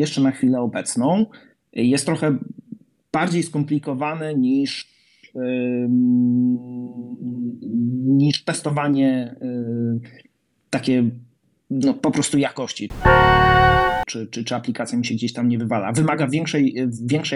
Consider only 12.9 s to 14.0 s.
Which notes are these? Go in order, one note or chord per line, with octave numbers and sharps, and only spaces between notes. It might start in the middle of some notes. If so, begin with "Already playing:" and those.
D1 F#4 A#4 C5 F#5 A5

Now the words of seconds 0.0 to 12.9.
jeszcze na chwilę obecną jest trochę bardziej skomplikowane niż, niż testowanie takie no, po prostu jakości,